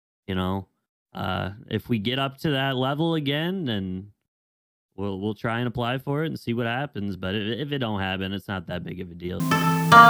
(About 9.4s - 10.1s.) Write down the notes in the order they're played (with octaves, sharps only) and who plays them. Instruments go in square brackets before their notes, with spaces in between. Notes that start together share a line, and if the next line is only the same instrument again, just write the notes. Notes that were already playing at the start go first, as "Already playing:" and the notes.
Already playing: [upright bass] E3 [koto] C4
[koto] A4
A#3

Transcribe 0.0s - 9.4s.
you know, uh, if we get up to that level again, then we'll we'll try and apply for it and see what happens. But if, if it don't happen, it's not that big of a deal.